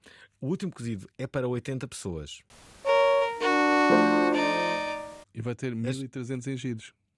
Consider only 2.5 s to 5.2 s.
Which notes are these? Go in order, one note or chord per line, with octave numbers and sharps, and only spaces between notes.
A#4 C#5
D4 F#4 A#4
F3 A3 C5
D#4 D5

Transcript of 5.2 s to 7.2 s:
E vai ter 1300 enchidos.